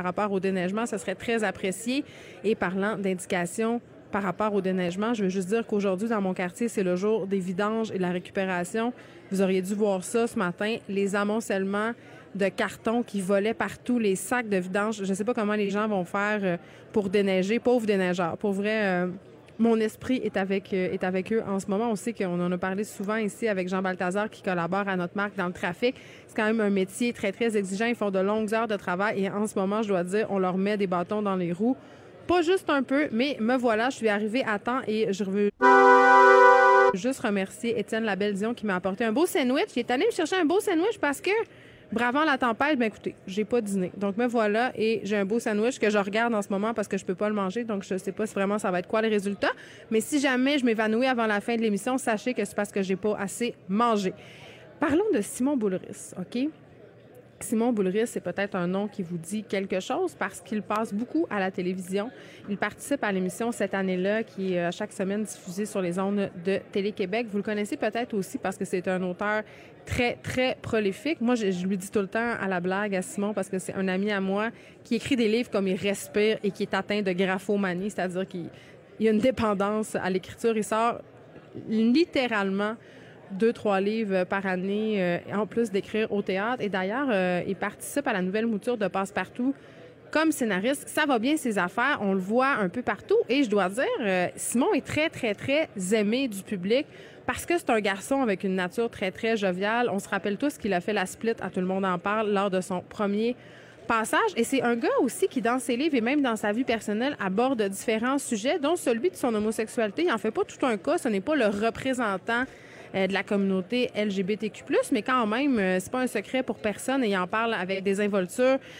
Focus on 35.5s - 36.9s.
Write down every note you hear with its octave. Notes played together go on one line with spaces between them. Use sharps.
C4 G4 B4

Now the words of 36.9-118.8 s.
juste remercier Étienne Labelle-Dion qui m'a apporté un beau sandwich. Il est allé me chercher un beau sandwich parce que Bravant la tempête, ben écoutez, j'ai pas dîné. Donc me voilà et j'ai un beau sandwich que je regarde en ce moment parce que je peux pas le manger. Donc je sais pas si vraiment ça va être quoi les résultats. Mais si jamais je m'évanouis avant la fin de l'émission, sachez que c'est parce que j'ai pas assez mangé. Parlons de Simon Boulris, OK? Simon Boulris, c'est peut-être un nom qui vous dit quelque chose parce qu'il passe beaucoup à la télévision. Il participe à l'émission cette année-là qui est euh, chaque semaine diffusée sur les ondes de Télé-Québec. Vous le connaissez peut-être aussi parce que c'est un auteur très, très prolifique. Moi, je, lui dis tout le temps à la blague à Simon parce que c'est un ami à moi qui écrit des livres comme il respire et qui est atteint de graphomanie, c'est-à-dire qu'il y a une dépendance à l'écriture. Il sort littéralement deux, trois livres par année, euh, en plus d'écrire au théâtre. Et d'ailleurs, euh, il participe à la nouvelle mouture de Passe-Partout comme scénariste. Ça va bien ses affaires, on le voit un peu partout. Et je dois dire, euh, Simon est très, très, très aimé du public parce que c'est un garçon avec une nature très, très joviale. On se rappelle tous qu'il a fait la split, à tout le monde en parle, lors de son premier passage. Et c'est un gars aussi qui, dans ses livres et même dans sa vie personnelle, aborde différents sujets, dont celui de son homosexualité. Il en fait pas tout un cas. Ce n'est pas le représentant de la communauté LGBTQ+, mais quand même, euh, c'est pas un secret pour personne et il en parle avec des involtures